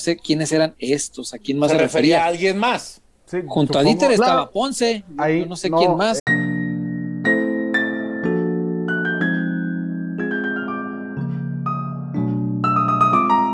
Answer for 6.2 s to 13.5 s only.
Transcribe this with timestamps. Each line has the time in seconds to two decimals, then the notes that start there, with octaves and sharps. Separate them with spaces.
6.27 C3 F3 A#3 D4 A#6
7.24 A3 C4 E4 A4 C5 A#6
7.74 A6
8.23 F3 A#3 D4 F#4 A4
8.88 F#6
9.05 G6
9.21 F3 G#3 C4 D#4 G#6
10.18 G#3 C4 F4 G#4 G#6
10.31 G6
10.44 G6
10.56 F6
10.68 D6
11.17 C#3 F3 A#3
11.66 D#6
12.14 B2 F#3 A3 D4
12.64 E6
12.76 D#6
12.88 D#6
13.01 D#6
13.13 G#3 C4 F4 D6
13.30 A#5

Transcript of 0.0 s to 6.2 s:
sé quiénes eran estos, a quién más se, refería. a alguien más. Junto a Dieter estaba Ponce, Ahí, no sé quién más.